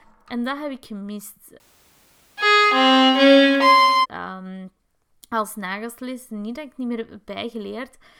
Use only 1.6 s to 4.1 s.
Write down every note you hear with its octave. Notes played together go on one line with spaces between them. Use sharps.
G#4
C4
C#4
C6